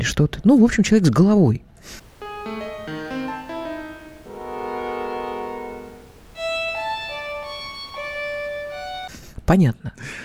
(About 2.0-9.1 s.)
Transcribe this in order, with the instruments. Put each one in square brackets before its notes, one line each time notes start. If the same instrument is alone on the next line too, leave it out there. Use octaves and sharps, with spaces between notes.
[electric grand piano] G#4
A3
D#5
D#3
C4
A5
E4
D#4
[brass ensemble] G#3 B3 F#4 A4 A#4
[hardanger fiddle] E5
A5
D5
C#6
D5
F#5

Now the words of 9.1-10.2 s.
Понятно.